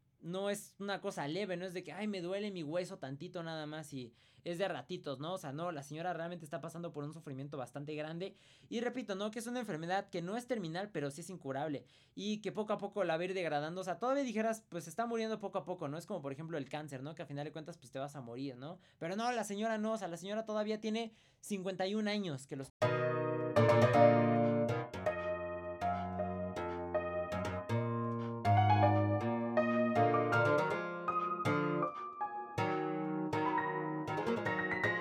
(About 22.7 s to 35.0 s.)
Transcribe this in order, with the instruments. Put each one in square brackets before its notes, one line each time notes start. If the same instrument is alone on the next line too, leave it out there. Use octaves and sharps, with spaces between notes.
[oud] B2 D#3 [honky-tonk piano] D#5
[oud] A#2 D3 [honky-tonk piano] D5
[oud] A#2 D3 [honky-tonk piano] D5
[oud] B2 [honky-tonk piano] D#5
[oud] A#2 D3 [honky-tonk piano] F5
[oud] B2 D#3
F#2
[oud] F2 [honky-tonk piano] D#5
[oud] F#2 [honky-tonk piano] F5
[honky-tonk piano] D#5
[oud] F2
[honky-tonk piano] D#5
[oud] F#2
F#2
A#2
[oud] G#2 [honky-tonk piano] F5
[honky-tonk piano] F#5
G#5
D5
[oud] A#2
[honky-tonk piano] D#5
[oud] A#2 D3 [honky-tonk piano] F5
[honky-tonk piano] D6
[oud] A#2 D3 [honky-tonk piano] F6
[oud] D3 F3
D#3 F#3
F3 G#3
[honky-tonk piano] D#6
[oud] D3 F3
[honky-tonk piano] D6
G#5
[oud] D#3 F#3
[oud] D#3 F#3 [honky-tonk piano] A#5
[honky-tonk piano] B5
A#6
[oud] D#3 F#3
F3 G#3
F#3 A#3
F3 G#3
[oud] D#3 F#3 [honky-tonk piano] A#6
[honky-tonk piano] A#6
B6
[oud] F3 G#3 [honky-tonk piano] A#6